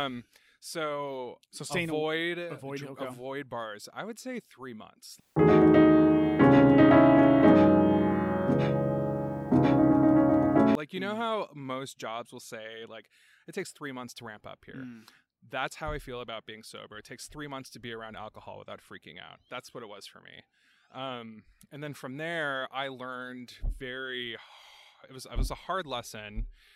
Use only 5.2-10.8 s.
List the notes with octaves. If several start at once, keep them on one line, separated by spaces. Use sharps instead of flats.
E2 D#3 F#3 A3 G#4
D#4 F#4
D#4
D#4
C#2 C3 D#3 G#3 C#4
C#4
D#4
C#4 E4
C#4
F#2 E3 G#3 D#4
C#2 C#3 E3 G#3
C#2 C3 E3 D#4
C#4
D#4
C#4
D#4
C#4
D#4
D#4
A2 F#3 A3 C#4 E4